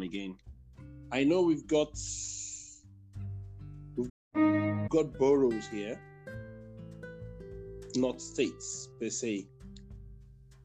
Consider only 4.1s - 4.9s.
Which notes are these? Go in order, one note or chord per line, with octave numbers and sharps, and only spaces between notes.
G#2 D#3 D#4